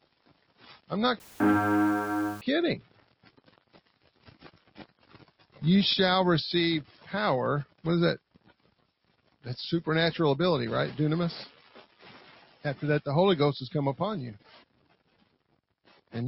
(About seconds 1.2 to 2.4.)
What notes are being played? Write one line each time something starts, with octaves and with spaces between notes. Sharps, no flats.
G#2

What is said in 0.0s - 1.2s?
I'm not